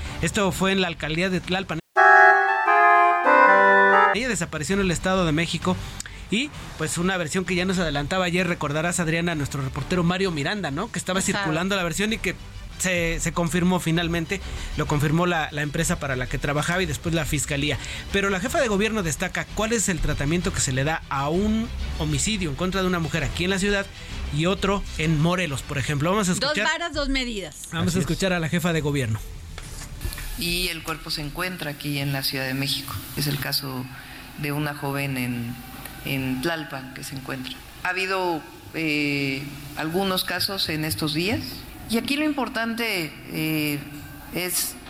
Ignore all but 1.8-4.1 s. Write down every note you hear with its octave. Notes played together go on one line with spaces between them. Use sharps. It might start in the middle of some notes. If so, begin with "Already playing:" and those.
F#4 G4 E5 G#5
A5
F4 G#4 G5
C4 D4 B4 C5
G3 G4 B4 D5
G#4 A4 D5 A#5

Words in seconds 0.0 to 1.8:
Esto fue en la alcaldía de Tlalpan.